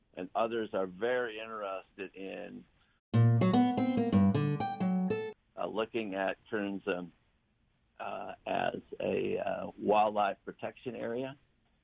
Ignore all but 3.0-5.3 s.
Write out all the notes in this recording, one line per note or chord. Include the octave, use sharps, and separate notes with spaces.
A#2
F#3
B3
C4
A#3
G2
D3
G5
F#3
A4